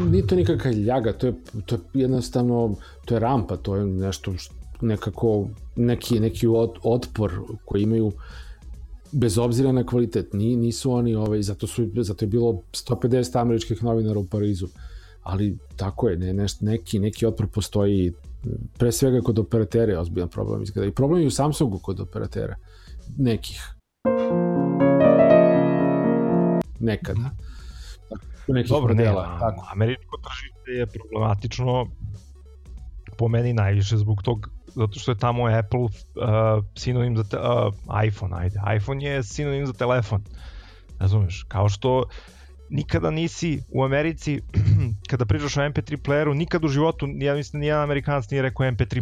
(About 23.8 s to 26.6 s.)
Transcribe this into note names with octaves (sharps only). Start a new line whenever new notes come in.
A#3 C5
F3
C#3
C#3 C#5
D#5
A#3 D5
E5
F3 D#5
C#3
C#3
A#3
F3